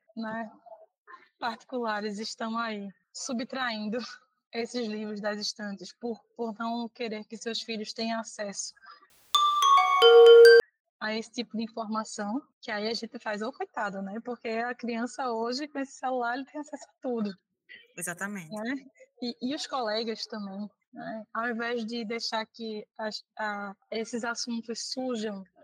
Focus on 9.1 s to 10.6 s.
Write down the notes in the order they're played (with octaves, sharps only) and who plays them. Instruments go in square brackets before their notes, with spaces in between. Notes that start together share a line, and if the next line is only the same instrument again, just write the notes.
[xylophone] D6
C#6
F#5
A#4
A#4
G6